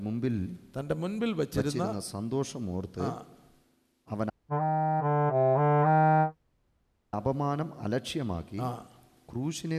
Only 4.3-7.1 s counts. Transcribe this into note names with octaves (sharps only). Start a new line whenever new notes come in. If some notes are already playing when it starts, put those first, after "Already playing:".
D3
D#3
D3
C3
D3
D#3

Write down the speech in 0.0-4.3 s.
മുമ്പിൽ തന്റെ മുൻപിൽ വച്ചിരുന്ന സന്തോഷം ഓർത്ത് അവൻ